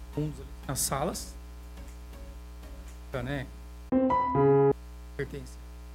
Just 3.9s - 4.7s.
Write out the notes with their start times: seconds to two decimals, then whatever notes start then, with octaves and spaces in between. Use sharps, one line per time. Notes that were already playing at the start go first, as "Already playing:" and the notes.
3.92 C4
4.10 B5
4.35 C#3